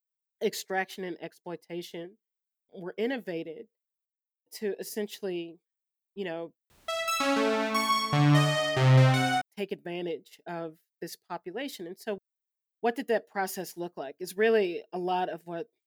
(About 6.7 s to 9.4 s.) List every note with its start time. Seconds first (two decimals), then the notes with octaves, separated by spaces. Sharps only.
6.88 E5
7.08 E6
7.20 C#4
7.36 A3
7.74 C#6
8.12 D3
8.35 D#5
8.76 C3
8.97 C4
9.14 F#5